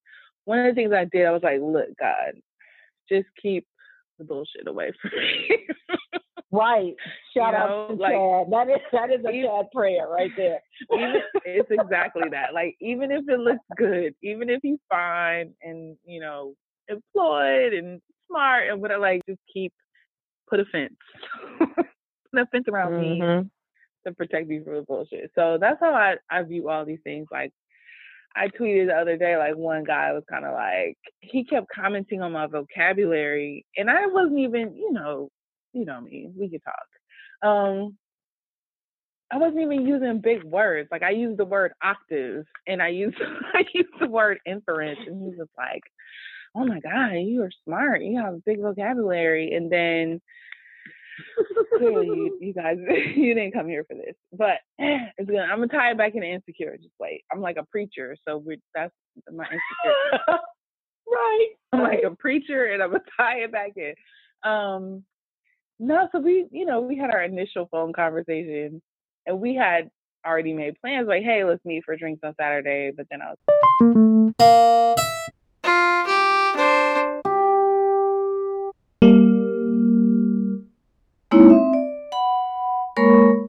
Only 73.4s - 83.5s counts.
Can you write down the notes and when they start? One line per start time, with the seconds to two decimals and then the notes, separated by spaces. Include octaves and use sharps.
73.49 D5
73.63 C6
73.81 A#3
73.95 A3
74.40 A#3
74.97 E5
75.64 F4
76.06 G4
76.56 D4 C5
77.25 G4
79.02 G3 A#3
81.31 G#3 A#3 C4 D#4 E4 C#5
81.50 C4 E5
81.73 D5
82.12 F#5 B5
82.97 G#3 A#3 A#4 C#5 B5 C#6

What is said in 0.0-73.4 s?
one of the things I did, I was like, look, God, just keep the bullshit away from me. right. Shout you know, out to like, Chad. That is that is a even, Chad prayer right there. even, it's exactly that. Like even if it looks good, even if he's fine and you know employed and smart and whatever, like just keep put a fence, put a fence around mm-hmm. me to protect me from the bullshit. So that's how I I view all these things. Like I tweeted the other day, like one guy was kind of like, he kept commenting on my vocabulary, and I wasn't even, you know, you know me, we could talk. Um, I wasn't even using big words. Like I used the word octave, and I used I used the word inference, and he was like, "Oh my god, you are smart. You have a big vocabulary." And then clearly you, you, guys you didn't come here for this but it's gonna i'm gonna tie it back into insecure just wait i'm like a preacher so we that's my insecure. Right. I'm like a preacher and i'm gonna tie it back in. Um no so we you know we had our initial phone conversation and we had already made plans like hey let's meet for drinks on saturday but then i was